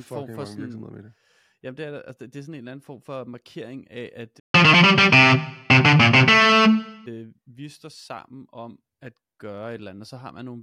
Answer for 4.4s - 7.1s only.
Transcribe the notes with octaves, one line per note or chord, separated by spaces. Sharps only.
F3
D#3
F3
G3
G3
C3
C3
D3
A#2
C3
A3